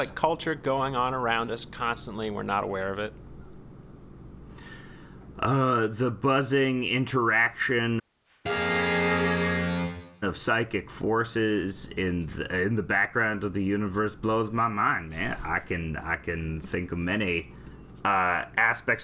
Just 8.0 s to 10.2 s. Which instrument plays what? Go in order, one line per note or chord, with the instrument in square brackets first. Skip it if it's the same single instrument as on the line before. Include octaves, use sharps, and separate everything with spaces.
[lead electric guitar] F2 F5 [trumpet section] A#3 C#4 [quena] G#4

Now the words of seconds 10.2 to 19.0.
of psychic forces in the, in the background of the universe blows my mind, man. I can I can think of many uh, aspects